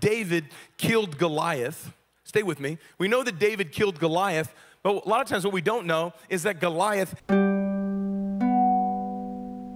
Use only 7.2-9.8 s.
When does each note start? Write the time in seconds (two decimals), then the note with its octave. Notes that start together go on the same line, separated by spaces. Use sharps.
7.29 G3 G4
8.40 B3